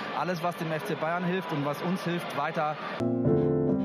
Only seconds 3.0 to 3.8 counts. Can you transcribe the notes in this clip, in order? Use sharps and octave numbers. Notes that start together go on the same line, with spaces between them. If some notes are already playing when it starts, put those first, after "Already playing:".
Already playing: A#2 F3 C4 E5
E2 D3 F3 A3 C4
G3 C4